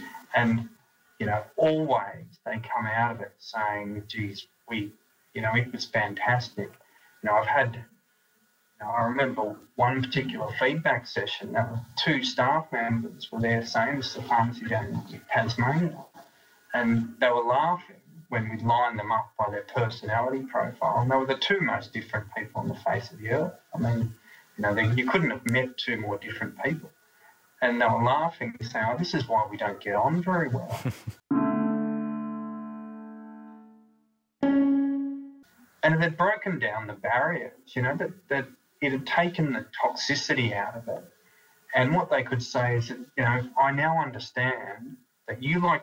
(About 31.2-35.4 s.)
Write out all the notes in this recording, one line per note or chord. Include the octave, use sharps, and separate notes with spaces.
D3 A3
C#4